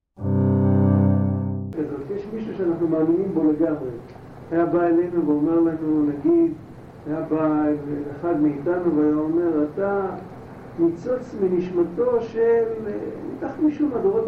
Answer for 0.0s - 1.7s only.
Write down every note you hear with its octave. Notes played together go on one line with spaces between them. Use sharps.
G2 C3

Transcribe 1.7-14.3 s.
כזאת, יש מישהו שאנחנו מאמינים בו לגמרי, היה בא אלינו ואומר לנו, נגיד, היה בא אחד מאיתנו והיה אומר, אתה ניצוץ מנשמתו של, ניקח מישהו מהדורות